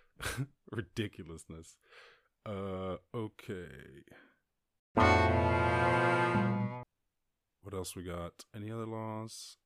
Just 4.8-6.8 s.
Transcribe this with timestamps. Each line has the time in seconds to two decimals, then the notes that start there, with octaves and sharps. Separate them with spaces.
4.97 F2 A2 F3 B3 D4 F#4
5.27 B2
6.34 A#2 G3 A3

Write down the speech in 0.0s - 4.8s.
ridiculousness. Uh, okay.